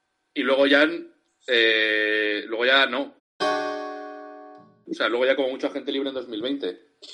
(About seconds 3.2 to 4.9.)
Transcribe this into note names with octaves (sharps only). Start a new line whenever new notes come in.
D4 F#4 G#4 D#5 G5 C#6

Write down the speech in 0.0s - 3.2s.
y luego ya, eh, luego ya no.